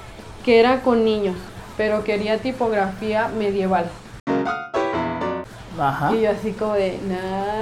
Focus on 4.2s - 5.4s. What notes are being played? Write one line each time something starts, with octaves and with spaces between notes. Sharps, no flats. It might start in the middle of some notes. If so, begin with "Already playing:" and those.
C#3 F#3 G#3 A#3
F5 F#5 D#6 F6
E4 G4 B4 C#5 E5
A#1 E2 E4
F2 F#3 D5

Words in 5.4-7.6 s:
Ajá. Y yo así como de, "Nah".